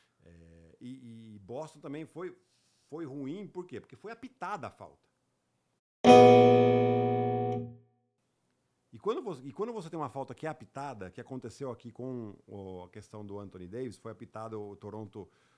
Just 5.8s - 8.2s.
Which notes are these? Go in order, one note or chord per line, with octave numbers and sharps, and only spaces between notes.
A#1 B3 D#5